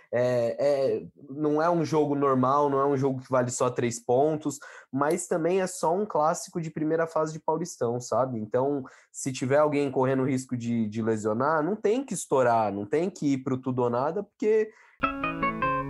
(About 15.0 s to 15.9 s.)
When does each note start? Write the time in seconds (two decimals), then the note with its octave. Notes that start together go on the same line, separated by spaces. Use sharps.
15.03 C#4 E5
15.23 E3 D#5
15.42 A3 C#5
15.62 C#3 C5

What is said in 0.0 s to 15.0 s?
É, é, não é um jogo normal, não é um jogo que vale só três pontos, mas também é só um clássico de primeira fase de Paulistão, sabe? Então, se tiver alguém correndo risco de, de lesionar, não tem que estourar, não tem que ir para o tudo ou nada, porque